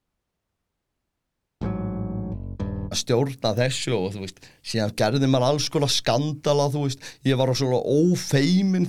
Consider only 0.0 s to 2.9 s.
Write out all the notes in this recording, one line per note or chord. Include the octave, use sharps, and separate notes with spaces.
A1 G#2 C#3 F#3
F#1
D#1 G2